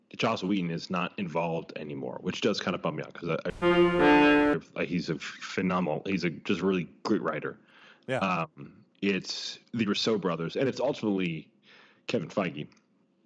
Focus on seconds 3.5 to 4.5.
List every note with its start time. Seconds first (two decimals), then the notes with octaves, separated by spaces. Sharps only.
3.62 F3
4.00 D3